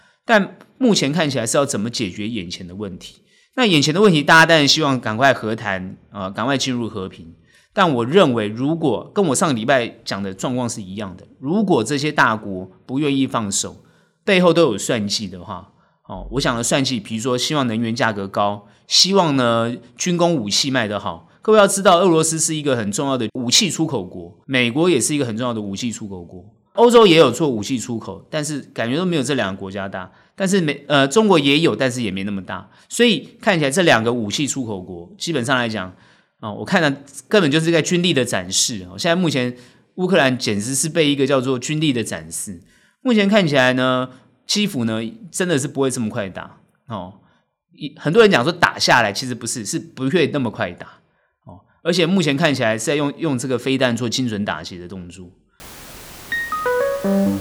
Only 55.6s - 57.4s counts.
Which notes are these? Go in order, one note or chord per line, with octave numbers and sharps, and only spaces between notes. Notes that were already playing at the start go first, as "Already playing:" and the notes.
A#6
D#6
B4
C#5
G3
G2